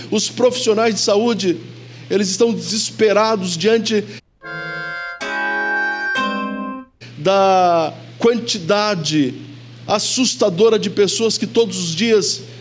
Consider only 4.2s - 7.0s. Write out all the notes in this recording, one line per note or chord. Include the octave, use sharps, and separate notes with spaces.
A2 D#3 E3 C5 C#5 F5
G#3 C#4 E4 F#4 G5 G#5
G2 G3 G#3 C4 C5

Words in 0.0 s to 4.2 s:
Os profissionais de saúde, eles estão desesperados diante